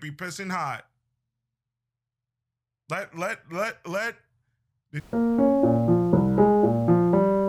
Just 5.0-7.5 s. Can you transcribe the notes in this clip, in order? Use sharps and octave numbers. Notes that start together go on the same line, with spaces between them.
A#3
C#4
A#2
F3
C2
G#3
A#2
F3
G3